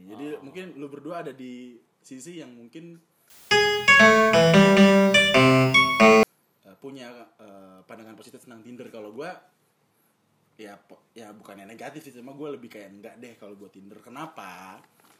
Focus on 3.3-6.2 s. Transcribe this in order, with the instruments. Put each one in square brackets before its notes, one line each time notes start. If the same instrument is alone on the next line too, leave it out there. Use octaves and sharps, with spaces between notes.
[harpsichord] G#4
C#5
A3
E3
G3
G3
D5
C3
C#6
A2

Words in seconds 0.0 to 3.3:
Jadi Oh. mungkin lo berdua ada di sisi yang mungkin